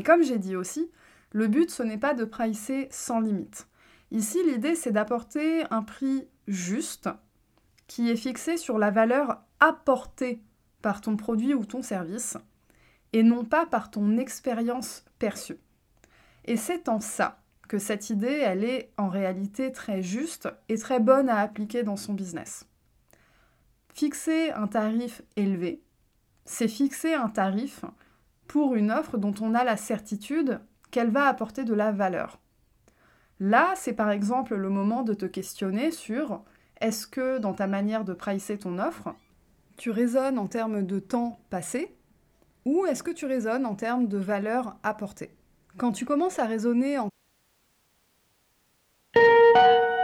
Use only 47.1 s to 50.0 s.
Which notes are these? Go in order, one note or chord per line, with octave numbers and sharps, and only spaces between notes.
A#4
F#5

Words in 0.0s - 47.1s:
comme j'ai dit aussi, le but, ce n'est pas de pricer sans limite. Ici, l'idée, c'est d'apporter un prix juste qui est fixé sur la valeur apportée par ton produit ou ton service et non pas par ton expérience perçue. Et c'est en ça que cette idée, elle est en réalité très juste et très bonne à appliquer dans son business. Fixer un tarif élevé, c'est fixer un tarif pour une offre dont on a la certitude qu'elle va apporter de la valeur. Là, c'est par exemple le moment de te questionner sur est-ce que dans ta manière de pricer ton offre, tu raisonnes en termes de temps passé ou est-ce que tu raisonnes en termes de valeur apportée? Quand tu commences à raisonner en